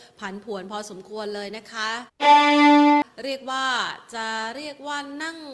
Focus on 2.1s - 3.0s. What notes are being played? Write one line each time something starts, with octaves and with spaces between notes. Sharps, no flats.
D4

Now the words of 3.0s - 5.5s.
เรียกว่าจะเรียกว่านั่ง